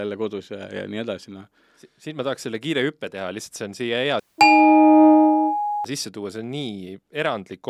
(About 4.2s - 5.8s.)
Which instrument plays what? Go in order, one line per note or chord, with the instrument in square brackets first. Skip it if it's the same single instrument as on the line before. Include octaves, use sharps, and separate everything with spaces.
[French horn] D#4 [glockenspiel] G#5